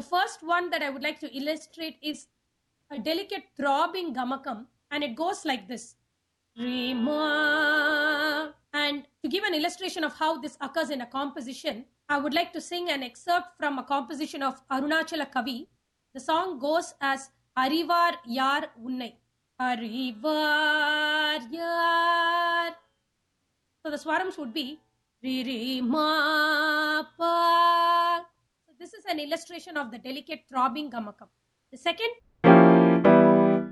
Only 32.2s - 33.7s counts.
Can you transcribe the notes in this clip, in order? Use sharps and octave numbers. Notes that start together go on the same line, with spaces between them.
F3 A#3 C#4 E4 G4
E3 G3 B3 E4 G4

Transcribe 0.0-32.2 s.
first one that I would like to illustrate is a delicate throbbing gamakam, and it goes like this. And to give an illustration of how this occurs in a composition, I would like to sing an excerpt from a composition of Arunachala Kavi. The song goes as Arivar Yar Unnai. Arivar Yar. So the swarams would be Ri Ri Ma Pa. So this is an illustration of the delicate throbbing gamakam. The second